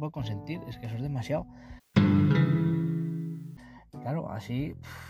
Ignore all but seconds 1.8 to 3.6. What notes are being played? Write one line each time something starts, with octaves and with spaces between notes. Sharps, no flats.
G2 D3 F3
C#3 E3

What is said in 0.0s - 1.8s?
puede consentir, es que eso es demasiado.